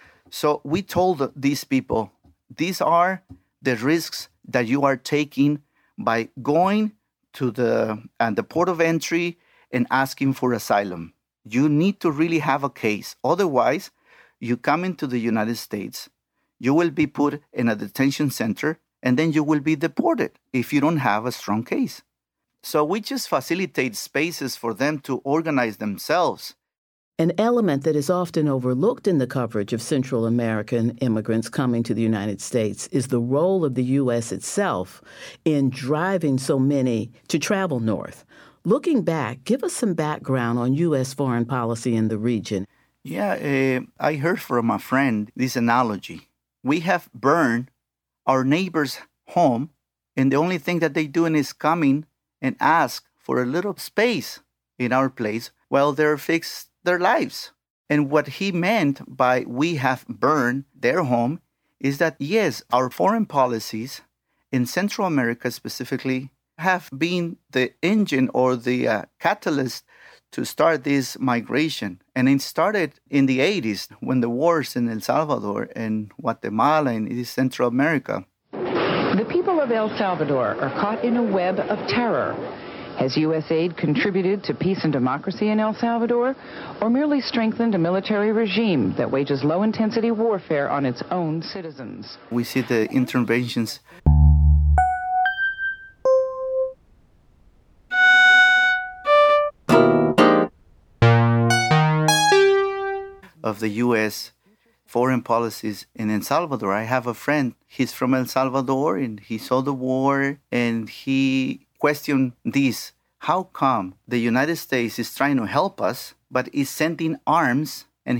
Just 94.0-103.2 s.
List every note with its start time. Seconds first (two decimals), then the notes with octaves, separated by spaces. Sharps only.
94.07 D2
94.78 F#5
95.26 G6
96.05 C5
97.95 F#5
99.06 D5
99.69 D#2 B2 E4 A#4
100.18 F3 G#3 A#3 D4 D#4 G4
101.02 A#2
101.50 F#5
101.71 D#3
102.08 G#5
102.32 G4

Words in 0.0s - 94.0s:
So we told these people, these are the risks that you are taking by going to the and the port of entry and asking for asylum. You need to really have a case. Otherwise, you come into the United States, you will be put in a detention center, and then you will be deported if you don't have a strong case. So we just facilitate spaces for them to organize themselves an element that is often overlooked in the coverage of Central American immigrants coming to the United States is the role of the U.S. itself in driving so many to travel north. Looking back, give us some background on U.S. foreign policy in the region. Yeah, uh, I heard from a friend this analogy. We have burned our neighbor's home, and the only thing that they're doing is coming and ask for a little space in our place while they're fixed their lives. And what he meant by we have burned their home is that, yes, our foreign policies in Central America specifically have been the engine or the uh, catalyst to start this migration. And it started in the 80s when the wars in El Salvador and Guatemala and Central America. The people of El Salvador are caught in a web of terror has U.S. aid contributed to peace and democracy in El Salvador, or merely strengthened a military regime that wages low intensity warfare on its own citizens? We see the interventions